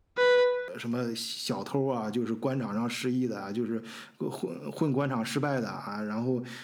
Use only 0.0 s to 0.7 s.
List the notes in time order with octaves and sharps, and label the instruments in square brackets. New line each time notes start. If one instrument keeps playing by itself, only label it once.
[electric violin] B4